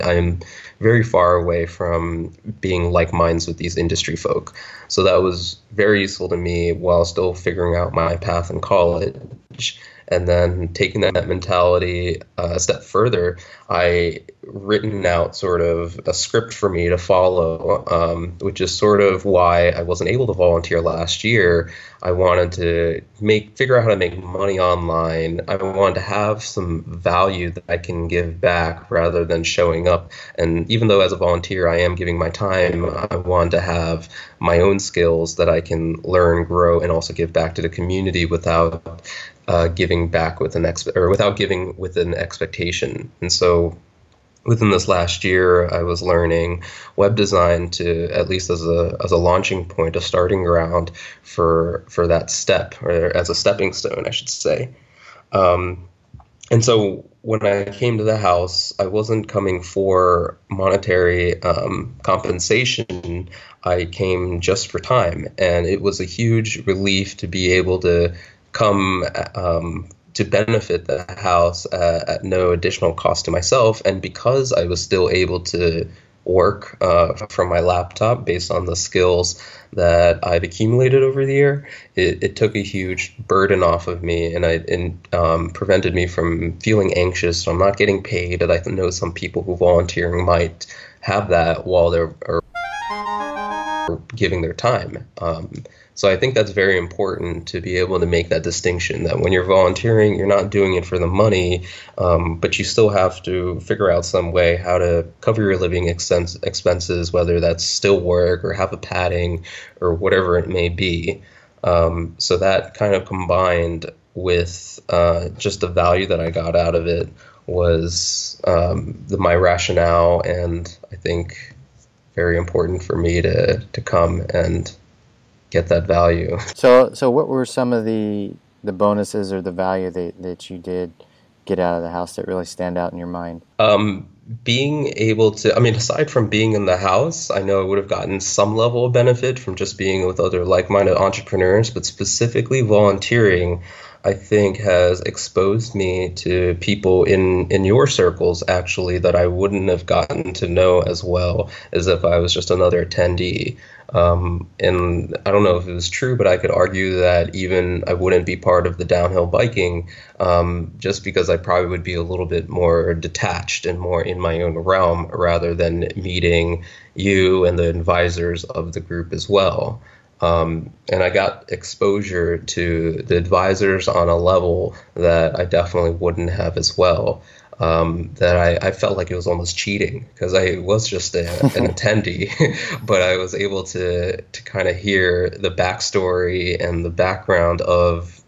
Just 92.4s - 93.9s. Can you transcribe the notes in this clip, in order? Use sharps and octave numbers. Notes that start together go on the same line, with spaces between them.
F5
G5
G#5
A#5
G#3 C6
G#3 A#5
D4 G#5
G#3 G5
D#4 G#5
D#4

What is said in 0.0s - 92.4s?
I'm very far away from being like minds with these industry folk. So that was very useful to me while still figuring out my path in college and then taking that mentality uh, a step further, I written out sort of a script for me to follow, um, which is sort of why I wasn't able to volunteer last year. I wanted to make figure out how to make money online. I wanted to have some value that I can give back rather than showing up. And even though as a volunteer I am giving my time, I want to have my own skills that I can learn, grow, and also give back to the community without uh, giving back with an or without giving with an expectation. And so within this last year, I was learning web design to at least as a as a launching point, a starting ground for for that step, or as a stepping stone, I should say. Um, and so when I came to the house, I wasn't coming for monetary um, compensation. I came just for time, and it was a huge relief to be able to come um, to benefit the house uh, at no additional cost to myself. And because I was still able to work uh, from my laptop based on the skills that I've accumulated over the year, it, it took a huge burden off of me and I and, um, prevented me from feeling anxious. So I'm not getting paid. And I know some people who volunteering might have that while they're